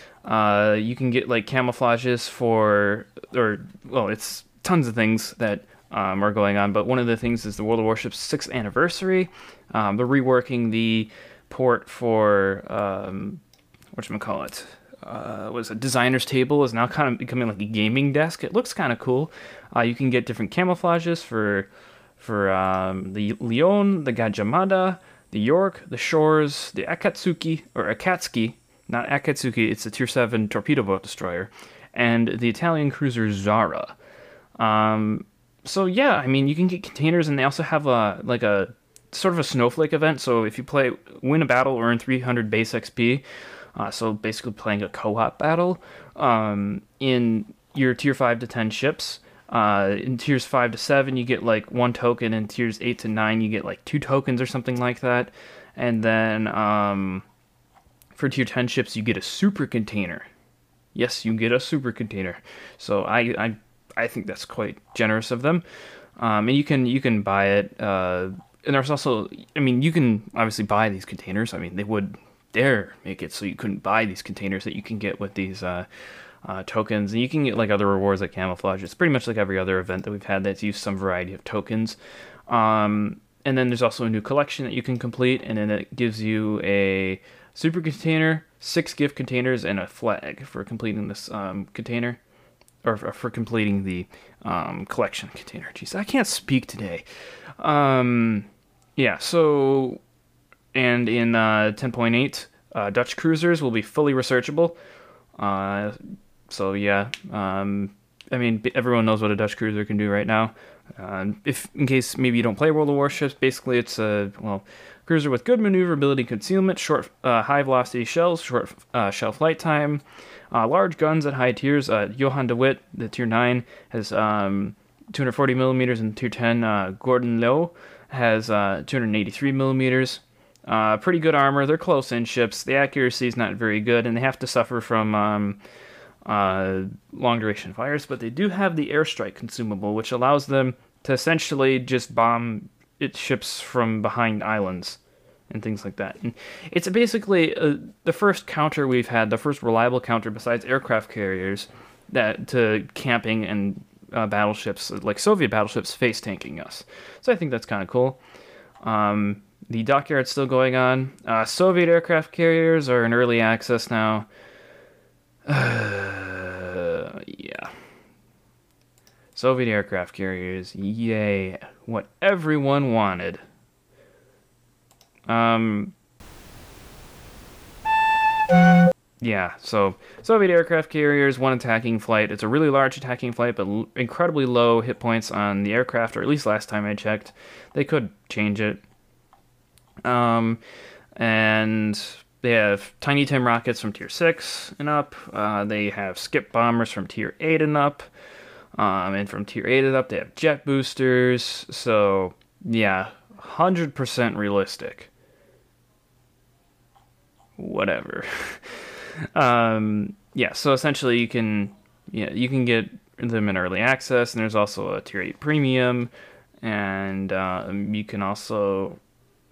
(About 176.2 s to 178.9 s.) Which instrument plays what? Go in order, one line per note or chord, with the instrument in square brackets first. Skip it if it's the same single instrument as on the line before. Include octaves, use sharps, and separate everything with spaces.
[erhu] A5
[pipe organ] F3 [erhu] F#5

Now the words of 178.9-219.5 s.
yeah, so Soviet aircraft carriers, one attacking flight. It's a really large attacking flight, but l- incredibly low hit points on the aircraft, or at least last time I checked. They could change it. Um, and they have Tiny Tim rockets from tier 6 and up. Uh, they have Skip bombers from tier 8 and up. Um, and from tier 8 and up, they have jet boosters. So, yeah, 100% realistic. Whatever. um, yeah, so essentially you can yeah, you can get them in early access, and there's also a tier 8 premium, and um, you can also